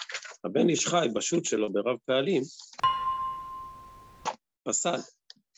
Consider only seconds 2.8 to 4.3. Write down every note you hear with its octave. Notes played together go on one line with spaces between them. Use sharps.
C6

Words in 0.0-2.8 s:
הבן איש חי, בשו"ת שלו ברב פעלים,